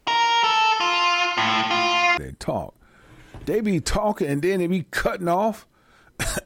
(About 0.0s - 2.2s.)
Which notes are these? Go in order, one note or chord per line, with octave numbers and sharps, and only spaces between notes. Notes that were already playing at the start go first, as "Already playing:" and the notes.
A#4
A4
F4
A2
F4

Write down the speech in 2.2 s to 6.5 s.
they talk. They be talking and then they be cutting off.